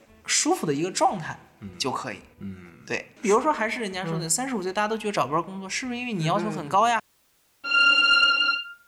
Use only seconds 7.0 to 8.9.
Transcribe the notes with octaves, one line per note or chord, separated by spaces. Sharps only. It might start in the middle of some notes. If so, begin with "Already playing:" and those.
F6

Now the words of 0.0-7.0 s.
舒服的一个状态就可以。嗯，对，比如说还是人家说的，三十五岁大家都觉得找不着工作，是不是因为你要求很高呀？